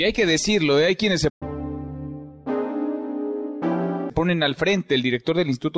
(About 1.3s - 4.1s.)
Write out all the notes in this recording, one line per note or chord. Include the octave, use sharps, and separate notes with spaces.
D#2 D3 C4
A#3 C4 D4 D#4 G#4
F3 B3 C#4 D4 E4 G4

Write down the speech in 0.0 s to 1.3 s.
hay que decirlo, ¿eh? hay quienes se